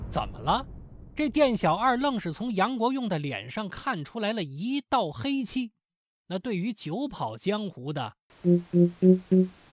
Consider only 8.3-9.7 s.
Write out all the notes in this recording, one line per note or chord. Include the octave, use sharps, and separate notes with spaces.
F3
F3
F#3
F#3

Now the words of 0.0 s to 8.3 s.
怎么了？这店小二愣是从杨国用的脸上看出来了一道黑气。那对于久跑江湖的、